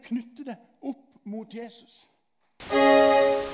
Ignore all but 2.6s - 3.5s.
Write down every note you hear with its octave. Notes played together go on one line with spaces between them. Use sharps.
C#4 G#4 D#5